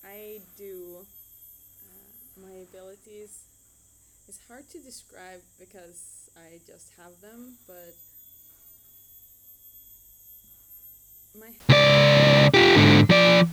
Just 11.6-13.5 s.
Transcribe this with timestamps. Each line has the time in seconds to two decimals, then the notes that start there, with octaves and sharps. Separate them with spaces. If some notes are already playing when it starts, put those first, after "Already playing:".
11.69 C#2 D5
12.54 F4 G4
12.76 G#2 D3
13.10 F3 D5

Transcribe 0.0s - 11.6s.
I do, uh, my abilities, is hard to describe because I just have them, but my